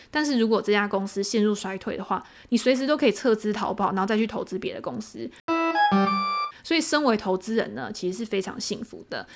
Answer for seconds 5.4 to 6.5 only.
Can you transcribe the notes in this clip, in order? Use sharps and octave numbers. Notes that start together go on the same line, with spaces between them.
E4
G#5
G3
D6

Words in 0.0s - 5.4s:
但是如果这家公司陷入衰退的话，你随时都可以撤资逃跑，然后再去投资别的公司。